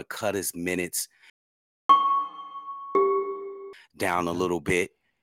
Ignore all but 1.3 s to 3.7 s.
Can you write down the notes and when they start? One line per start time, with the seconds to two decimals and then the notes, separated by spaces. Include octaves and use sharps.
1.89 C#6
2.95 G4